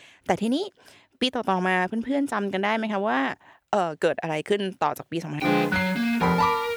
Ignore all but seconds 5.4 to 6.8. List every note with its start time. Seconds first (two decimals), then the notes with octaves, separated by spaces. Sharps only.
5.42 D3 F3 G#3 B4 G5
5.72 F#3 F#6 C7
5.96 A#3
6.21 F1 F2 A#4 B5
6.38 A5 B5 D6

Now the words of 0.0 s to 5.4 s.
แต่ทีนี้ปีต่อๆมาเพื่อนๆจำกันได้ไหมคะว่าเกิดอะไรขึ้นต่อจากปี